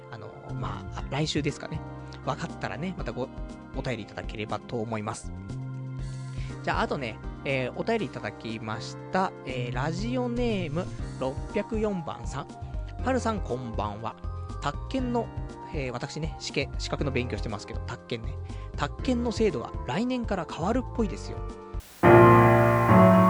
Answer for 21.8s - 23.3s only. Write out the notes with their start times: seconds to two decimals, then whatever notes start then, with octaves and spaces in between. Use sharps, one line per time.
22.03 C2 A#2 F3
22.89 A2 F#3 A3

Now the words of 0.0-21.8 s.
あの、まあ、来週ですかね。分かったらね、またご、お便りいただければと思います。じゃあ、あとね、えー、お便りいただきました、えー、ラジオネーム 604番さん。パルさんこんばんは。宅建の、えー、私ね、試験、資格の勉強してますけど、宅建ね。宅建の制度が来年から変わるっぽいですよ。